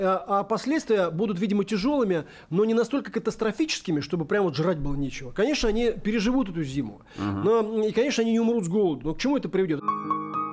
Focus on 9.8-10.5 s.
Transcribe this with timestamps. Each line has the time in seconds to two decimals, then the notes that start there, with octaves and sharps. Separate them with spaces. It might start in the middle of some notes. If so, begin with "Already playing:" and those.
Already playing: D#3 G#3 D6 D#6
9.88 C#6
10.04 D#3
10.10 C#6
10.34 D#3 D#6